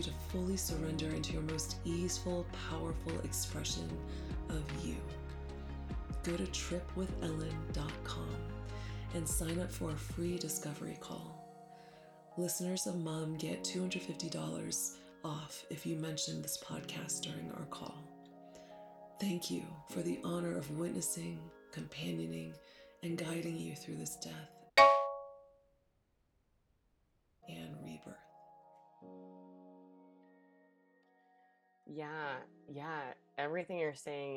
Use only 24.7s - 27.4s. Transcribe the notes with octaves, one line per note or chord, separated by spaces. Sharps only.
C#5 E5 G#5 C#6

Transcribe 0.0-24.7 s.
to fully surrender into your most easeful, powerful expression of you. Go to tripwithellen.com and sign up for a free discovery call. Listeners of Mom get $250 off if you mention this podcast during our call. Thank you for the honor of witnessing, companioning, and guiding you through this death